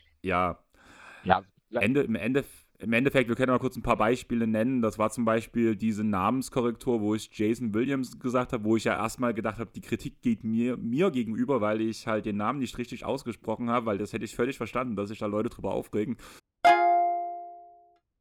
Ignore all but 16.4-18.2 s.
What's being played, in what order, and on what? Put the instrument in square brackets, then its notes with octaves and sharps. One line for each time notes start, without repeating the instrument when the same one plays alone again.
[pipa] F4 G#4 F5